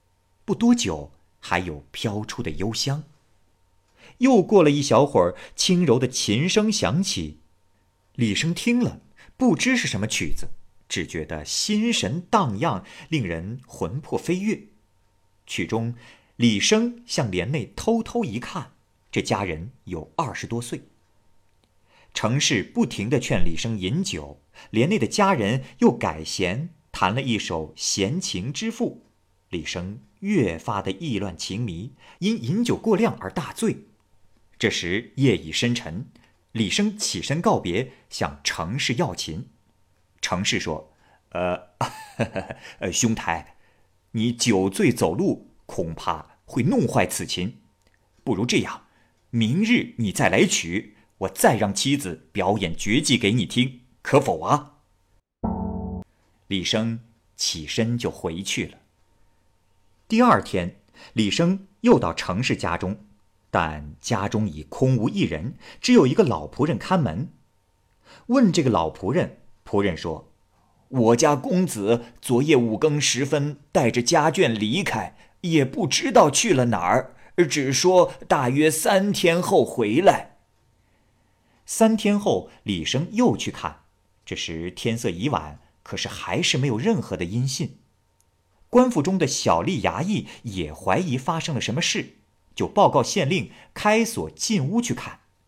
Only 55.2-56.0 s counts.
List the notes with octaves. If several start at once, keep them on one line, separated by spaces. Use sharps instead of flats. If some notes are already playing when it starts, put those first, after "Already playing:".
C2 F2 F#3 A3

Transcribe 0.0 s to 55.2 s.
不多久，还有飘出的幽香。又过了一小会儿，轻柔的琴声响起，李生听了。不知是什么曲子，只觉得心神荡漾，令人魂魄飞跃。曲中，李生向帘内偷偷一看，这家人有二十多岁。程氏不停地劝李生饮酒，帘内的家人又改弦弹了一首《闲情之赋》，李生越发的意乱情迷，因饮酒过量而大醉。这时夜已深沉。李生起身告别，向程氏要琴。程氏说：“呃，呃，兄台，你酒醉走路，恐怕会弄坏此琴。不如这样，明日你再来取，我再让妻子表演绝技给你听，可否啊？”